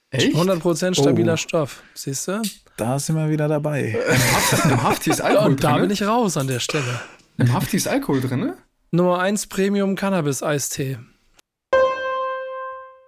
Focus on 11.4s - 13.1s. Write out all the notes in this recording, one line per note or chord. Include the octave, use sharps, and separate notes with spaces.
C5